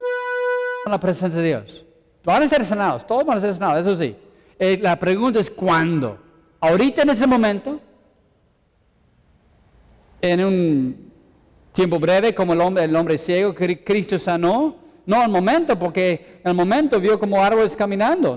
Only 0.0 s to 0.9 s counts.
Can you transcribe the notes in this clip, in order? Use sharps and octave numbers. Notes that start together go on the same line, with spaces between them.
B4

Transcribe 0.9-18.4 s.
en la presencia de Dios. Van a ser sanados, todos van a ser sanados, eso sí. Eh, la pregunta es cuándo. Ahorita en ese momento, en un tiempo breve, como el hombre, el hombre ciego, Cristo sanó. No al momento, porque el momento vio como árboles caminando,